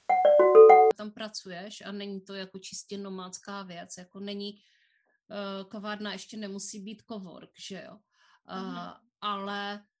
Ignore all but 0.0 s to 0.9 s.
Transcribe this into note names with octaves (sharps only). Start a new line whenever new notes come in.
F#5
D5
F#4
A4
F#5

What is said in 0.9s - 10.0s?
tam pracuješ a není to jako čistě nomádská věc, jako není, uh, kavárna ještě nemusí být cowork, že jo, uh, ale